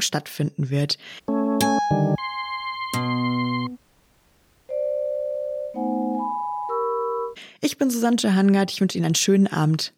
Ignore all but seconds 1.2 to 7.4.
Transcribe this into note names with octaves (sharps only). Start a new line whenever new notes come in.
A3 C#4
G#5
D3 D#3 G3
C6
B2
C5 D5
A3 B3 D#4 C5 F#5 G#5
G#5 B5
G4 A#4 B5 C#6 E6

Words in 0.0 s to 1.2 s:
stattfinden wird.